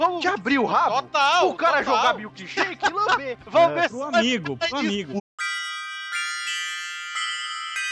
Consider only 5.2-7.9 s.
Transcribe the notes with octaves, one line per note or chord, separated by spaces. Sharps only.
D#6 F6 G6 B6 D7
F6 A6 C7 D7 F7
B6 E7 F#7 G7
D#6 E6 B6 C7 F#7 G7
G6 B6 C7 D#7